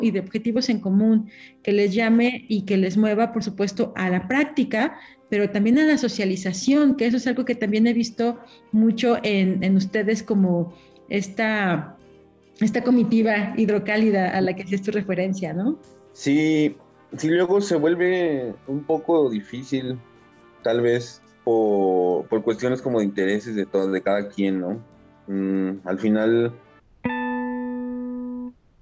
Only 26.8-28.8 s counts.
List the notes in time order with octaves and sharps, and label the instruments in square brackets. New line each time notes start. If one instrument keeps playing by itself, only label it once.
[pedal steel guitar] B3 A5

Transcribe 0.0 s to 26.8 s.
Y de objetivos en común, que les llame y que les mueva, por supuesto, a la práctica, pero también a la socialización, que eso es algo que también he visto mucho en, en ustedes como esta esta comitiva hidrocálida a la que haces tu referencia, ¿no? Sí, sí, luego se vuelve un poco difícil, tal vez por, por cuestiones como de intereses de, todo, de cada quien, ¿no? Mm, al final